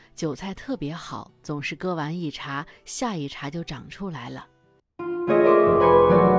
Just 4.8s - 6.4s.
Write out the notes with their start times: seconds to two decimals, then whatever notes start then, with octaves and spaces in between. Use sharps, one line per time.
4.99 F4
5.27 A3 F4 G#4 C#5 D#5 E5
5.44 A#4 D5 E5 C6 D6
5.66 F1
5.80 B4 C5 G#5 B5 C#6 D6
6.09 F#3 A3 F#4 A#4 D5